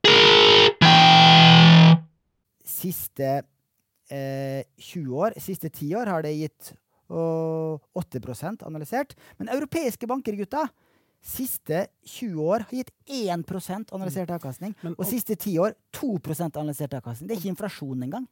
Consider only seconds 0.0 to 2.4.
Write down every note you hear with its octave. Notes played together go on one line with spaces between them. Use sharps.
G#4 A#4
E3 G5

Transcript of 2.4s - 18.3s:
siste eh, 20 år. Siste 10 år har det gitt å, 8 analysert. Men europeiske banker, gutta, siste 20 år har gitt 1 analysert avkastning. Men- og siste 10 år 2% analysert avkastning. Det er ikke inflasjon engang.